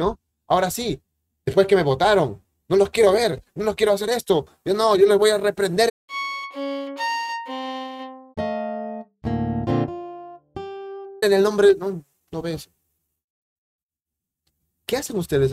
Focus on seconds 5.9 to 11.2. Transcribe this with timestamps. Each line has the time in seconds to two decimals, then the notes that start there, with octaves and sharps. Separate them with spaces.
6.11 C#6
6.53 C#4
6.98 A#5
7.47 C4
8.37 A3 D#5 F5
9.24 D2 A2 A#3
9.67 A#2 D3 C4 F4
9.88 F4
10.56 G4